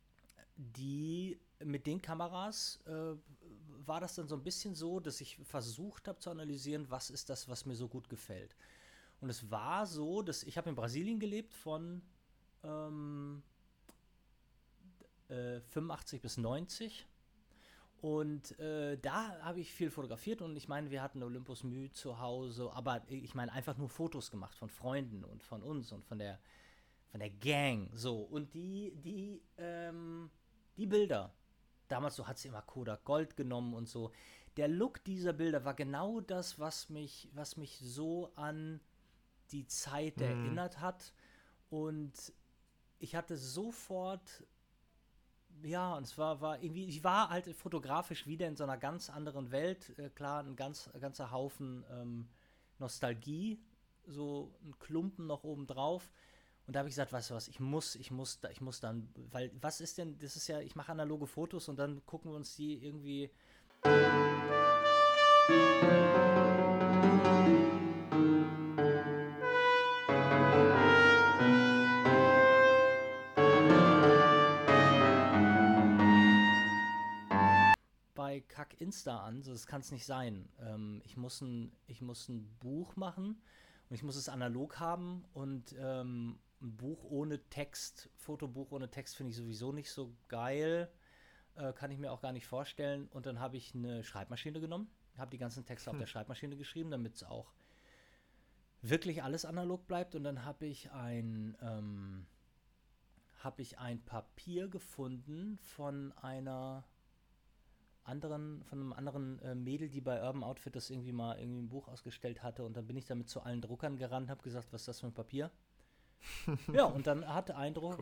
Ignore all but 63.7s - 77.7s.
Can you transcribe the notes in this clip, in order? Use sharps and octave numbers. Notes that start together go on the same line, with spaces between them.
D3 B4
D5
D5
D5
E3 C#5
F3 C5
F#3
F#3
F#3
F#3
F#3
G3
F#3
E3
D#3
D3
B4
C#3 B4
C#3
B4
D3
C3 A#4
B2 B4
C3 C5
D3 C#5
D#3
F3 D5
D#3
D3 D5
C#3 D#5
C3 E5
G#2 F#5
A2
G#2
G#2 A#5
G2 A5